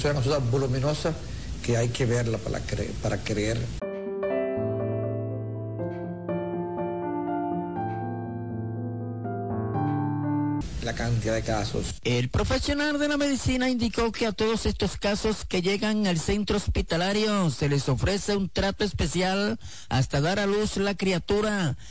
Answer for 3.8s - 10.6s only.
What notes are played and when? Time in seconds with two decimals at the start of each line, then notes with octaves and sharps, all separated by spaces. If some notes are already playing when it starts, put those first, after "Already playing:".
3.82 G3 D5
4.06 G3
4.23 D5
4.30 C4 E5
4.56 A2
4.80 A2 D5
4.92 E5
5.03 C4 D5
5.29 C4 C5
5.55 E4
5.79 F3 C5
6.04 F3
6.28 F3 D5
6.53 F3
6.77 F3 D5
7.02 D4
7.27 D4 F5
7.51 F3
7.76 A2 G5
8.01 B3
8.26 A2
8.50 A2
8.76 B3
9.00 B3
9.24 G3 F5
9.50 A2
9.74 D3 G5
9.98 A3
10.23 D4